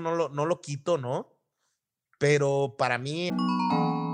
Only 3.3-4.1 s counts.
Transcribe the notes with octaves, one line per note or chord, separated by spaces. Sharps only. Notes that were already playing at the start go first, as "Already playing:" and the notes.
Already playing: F#3 B3 D#4
C#6
B5
A#5
E3 A#3 C#4 G#5 B5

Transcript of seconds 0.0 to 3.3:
no lo, no lo quito, ¿no? Pero para mí